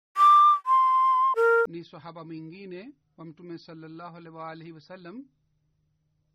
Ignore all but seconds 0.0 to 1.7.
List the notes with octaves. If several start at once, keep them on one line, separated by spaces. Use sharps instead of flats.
D6
C6
A#4